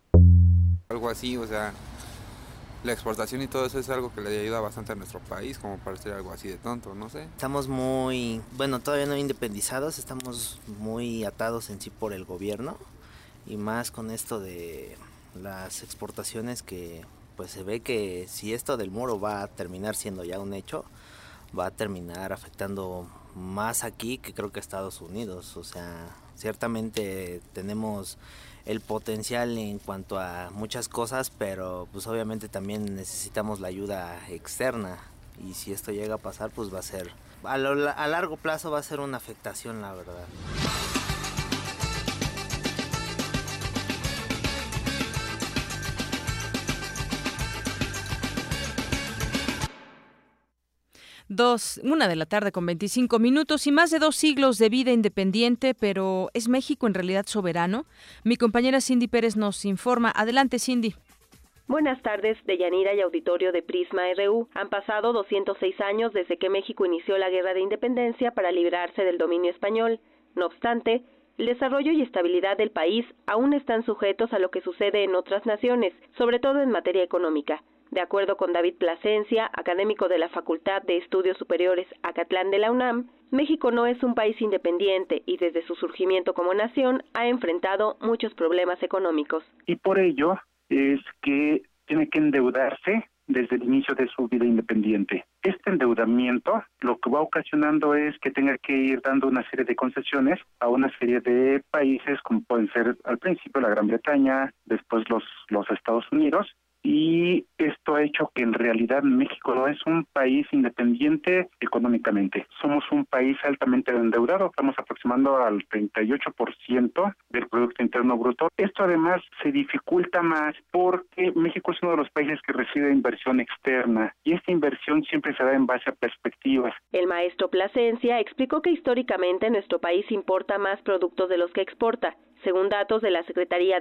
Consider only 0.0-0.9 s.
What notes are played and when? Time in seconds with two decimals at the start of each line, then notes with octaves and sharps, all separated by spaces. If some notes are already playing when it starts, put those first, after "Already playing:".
0.14 F2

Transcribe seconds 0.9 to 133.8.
algo así, o sea, la exportación y todo eso es algo que le ayuda bastante a nuestro país, como para ser algo así de tonto, no sé. Estamos muy, bueno, todavía no independizados, estamos muy atados en sí por el gobierno y más con esto de las exportaciones que pues se ve que si esto del muro va a terminar siendo ya un hecho, va a terminar afectando más aquí que creo que Estados Unidos. O sea, ciertamente tenemos el potencial en cuanto a muchas cosas, pero pues obviamente también necesitamos la ayuda externa y si esto llega a pasar pues va a ser, a, a largo plazo va a ser una afectación la verdad. Dos, una de la tarde con 25 minutos y más de dos siglos de vida independiente, pero ¿es México en realidad soberano? Mi compañera Cindy Pérez nos informa. Adelante, Cindy. Buenas tardes, Deyanira y auditorio de Prisma RU. Han pasado 206 años desde que México inició la guerra de independencia para librarse del dominio español. No obstante, el desarrollo y estabilidad del país aún están sujetos a lo que sucede en otras naciones, sobre todo en materia económica. De acuerdo con David Plasencia, académico de la Facultad de Estudios Superiores Acatlán de la UNAM, México no es un país independiente y desde su surgimiento como nación ha enfrentado muchos problemas económicos. Y por ello es que tiene que endeudarse desde el inicio de su vida independiente. Este endeudamiento lo que va ocasionando es que tenga que ir dando una serie de concesiones a una serie de países como pueden ser al principio la Gran Bretaña, después los, los Estados Unidos, y esto ha hecho que en realidad México no es un país independiente económicamente. Somos un país altamente endeudado, estamos aproximando al 38% del Producto Interno Bruto. Esto además se dificulta más porque México es uno de los países que recibe inversión externa y esta inversión siempre se da en base a perspectivas. El maestro Plasencia explicó que históricamente nuestro país importa más productos de los que exporta según datos de la Secretaría